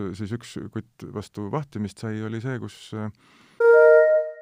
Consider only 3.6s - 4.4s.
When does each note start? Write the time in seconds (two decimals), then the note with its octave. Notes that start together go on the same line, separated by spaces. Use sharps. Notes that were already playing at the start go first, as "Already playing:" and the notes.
Already playing: A#4
3.72 D#5